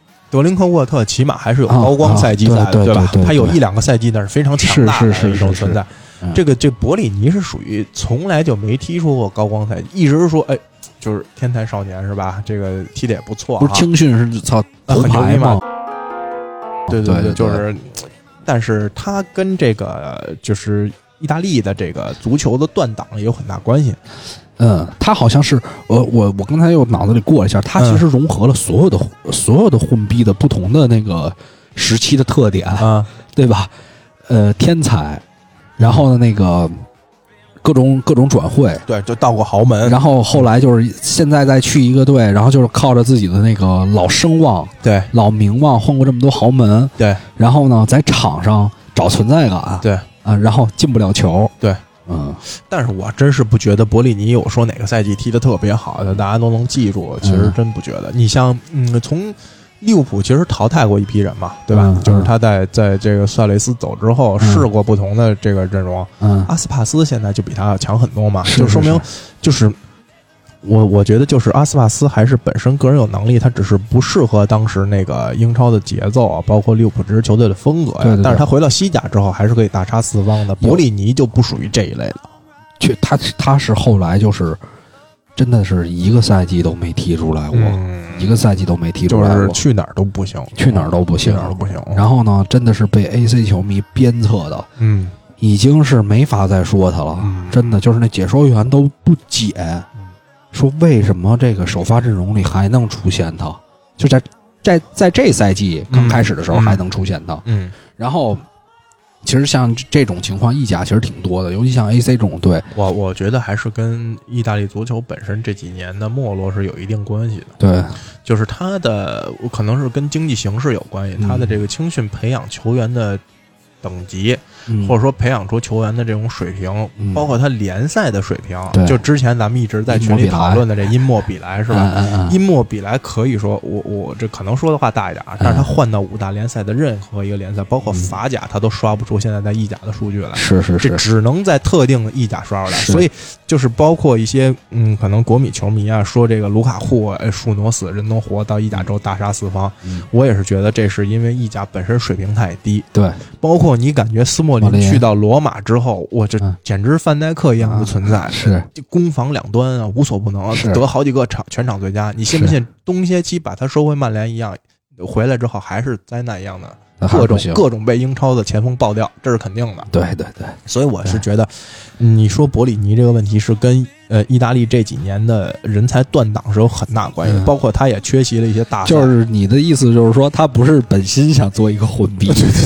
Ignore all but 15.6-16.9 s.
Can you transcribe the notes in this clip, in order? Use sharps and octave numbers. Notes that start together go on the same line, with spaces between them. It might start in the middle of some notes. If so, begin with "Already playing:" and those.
A#3 C4 A#4 B4
G#4 G5
F4
B4
A3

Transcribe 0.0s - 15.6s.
德林克沃特起码还是有高光赛季在对，吧他有一两个赛季那是非常强大的是是是是一种存在。嗯这个这伯里尼是属于从来就没踢出过高光赛季，一直是说哎，就是天才少年是吧？这个踢的也不错、啊，不是青训是操很牛逼牌嘛？